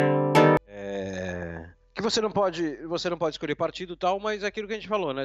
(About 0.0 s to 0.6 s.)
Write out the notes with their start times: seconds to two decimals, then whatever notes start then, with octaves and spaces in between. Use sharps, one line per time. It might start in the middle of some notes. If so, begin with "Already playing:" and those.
Already playing: D3 G3 C4
0.35 D#3 G3 B3 A4